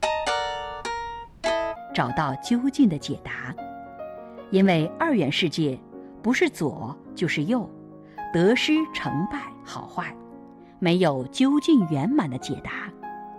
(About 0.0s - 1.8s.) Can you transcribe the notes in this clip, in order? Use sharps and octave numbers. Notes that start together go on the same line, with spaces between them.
D#5 A5 A#5
A4 A#4 D5 F#5
A#4
E4 A4 D#5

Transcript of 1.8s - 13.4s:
找到究竟的解答。因为二元世界不是左就是右，得失成败好坏，没有究竟圆满的解答。